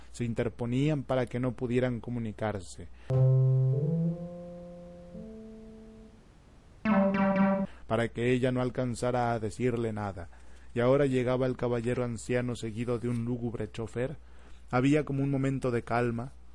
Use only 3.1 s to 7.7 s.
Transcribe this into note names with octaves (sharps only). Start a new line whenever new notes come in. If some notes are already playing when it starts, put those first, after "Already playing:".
Already playing: C3
D3
E3
F3
A3
A3
G3
G3
G3